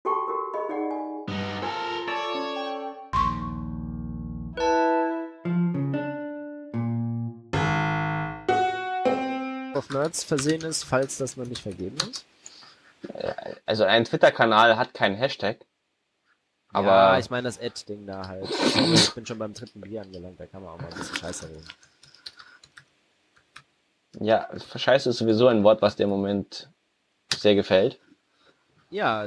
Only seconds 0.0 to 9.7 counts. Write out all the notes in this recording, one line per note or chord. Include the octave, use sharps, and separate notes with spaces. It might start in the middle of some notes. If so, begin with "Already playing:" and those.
F#4 G4 A4 G5 A5 C#6
F#4 G4 A#4
G#4 D#5 B5
D#4 G#4 D5 F#5
G#5
G2 B3 D#4
F4 A4 A#4 C5 G#5
A4 C#5 D5 A5
C#4 C#6
G5
A#1 D#2 C6 C#6
E4 B4 A5
F3
C#3
D4
A#2
G#1
F#4
C4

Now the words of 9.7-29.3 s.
of Nerds versehen ist, falls das noch nicht vergeben ist. Äh, also ein Twitter-Kanal hat keinen Hashtag. Aber ja, ich meine das Ad-Ding da halt. ich bin schon beim dritten Bier angelangt, da kann man auch mal ein bisschen Scheiße reden. Ja, Scheiße ist sowieso ein Wort, was dir im Moment sehr gefällt. Ja,